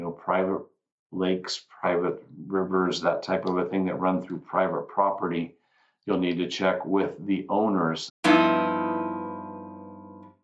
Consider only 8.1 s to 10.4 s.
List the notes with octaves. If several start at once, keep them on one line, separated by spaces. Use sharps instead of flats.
G2 F3 B3 D#4 E4